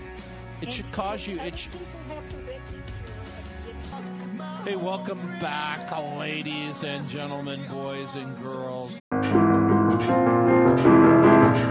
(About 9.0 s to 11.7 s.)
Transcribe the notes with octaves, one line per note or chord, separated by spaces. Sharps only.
G#1
G#2 E3
G#1
G#2 E3
A#2
F3 C4 F4
A#2
F3 C4 F4
F1
F2 E3 G#3 E4
F1
F2 E3 G#3 E4
A#1